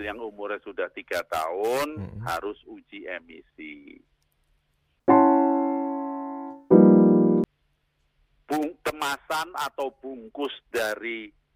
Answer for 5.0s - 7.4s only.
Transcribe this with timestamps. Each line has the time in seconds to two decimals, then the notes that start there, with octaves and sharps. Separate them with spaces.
5.08 C#4 E4 F#5 A5 C6
6.70 F3 G3 A#3 D#4 B4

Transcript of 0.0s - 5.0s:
yang umurnya sudah tiga tahun Mm-mm. harus uji emisi